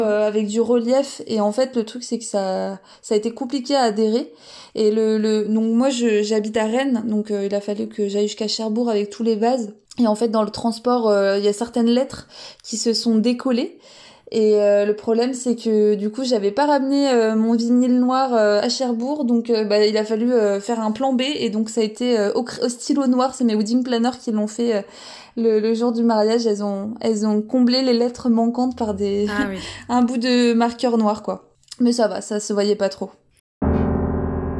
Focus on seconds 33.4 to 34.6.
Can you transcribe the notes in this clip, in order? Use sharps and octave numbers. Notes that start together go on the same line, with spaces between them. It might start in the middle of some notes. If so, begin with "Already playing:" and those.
E1 D2 C3 G3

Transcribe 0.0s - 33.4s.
euh, avec du relief. Et en fait, le truc c'est que ça, ça a été compliqué à adhérer. Et le, le donc moi j'habite à Rennes, donc euh, il a fallu que j'aille jusqu'à Cherbourg avec tous les vases. Et en fait, dans le transport, euh, il y a certaines lettres qui se sont décollées. Et le problème, c'est que du coup, j'avais pas ramené mon vinyle noir à Cherbourg, donc bah, il a fallu faire un plan B. Et donc, ça a été au, au, stylo noir. C'est mes wedding planners qui l'ont fait le, jour du mariage, elles ont, elles ont comblé les lettres manquantes par des ah un bout de marqueur noir, quoi. Mais ça va, ça se voyait pas trop.